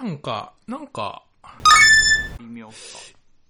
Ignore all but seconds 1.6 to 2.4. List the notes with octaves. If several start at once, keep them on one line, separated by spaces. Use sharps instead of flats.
D#6
A6
C#7
A6